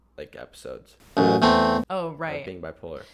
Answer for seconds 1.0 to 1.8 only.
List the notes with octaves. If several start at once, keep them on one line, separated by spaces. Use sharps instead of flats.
A1 F#2
E2 A3 C4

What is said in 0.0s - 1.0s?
like episodes.